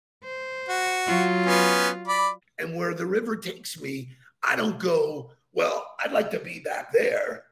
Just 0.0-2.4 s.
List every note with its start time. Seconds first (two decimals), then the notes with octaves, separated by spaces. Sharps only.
0.24 C5
0.69 F#4
1.07 F#3 F4
1.46 B3 C#4
2.08 D5 B5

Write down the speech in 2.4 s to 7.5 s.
and where the river takes me, I don't go, well, I'd like to be back there.